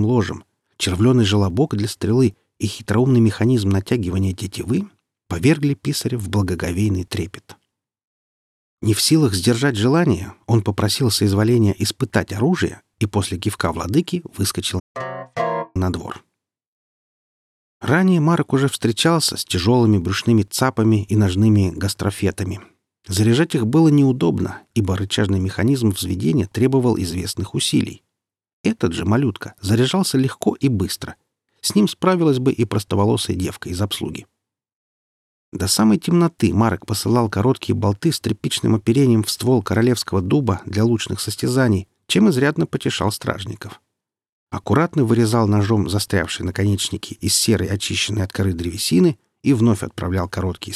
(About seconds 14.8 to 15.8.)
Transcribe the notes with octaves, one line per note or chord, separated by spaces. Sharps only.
C3 F#3
E3 A#3 F4 C#5